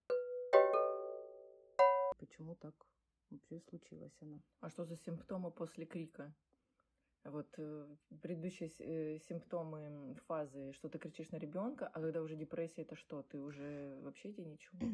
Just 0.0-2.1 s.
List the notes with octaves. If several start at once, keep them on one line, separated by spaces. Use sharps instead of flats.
B4
F#4 G4 B4 C#5 D#5 G5
A4
C#5 F#5 B5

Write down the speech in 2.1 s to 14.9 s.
почему так вообще случилась она. А что за симптомы после крика? Вот э, предыдущие э, симптомы фазы, что ты кричишь на ребенка, а когда уже депрессия, это что? Ты уже вообще тебе ничего?